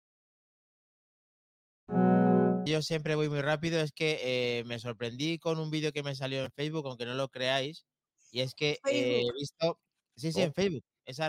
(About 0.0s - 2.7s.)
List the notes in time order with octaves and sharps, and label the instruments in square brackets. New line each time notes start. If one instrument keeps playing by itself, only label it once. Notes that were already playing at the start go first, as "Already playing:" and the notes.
[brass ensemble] B2 G#3 [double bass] F#3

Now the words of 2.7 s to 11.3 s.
yo siempre voy muy rápido, es que eh, me sorprendí con un vídeo que me salió en Facebook, aunque no lo creáis, y es que eh, he visto, sí, sí, Oh. en Facebook, esa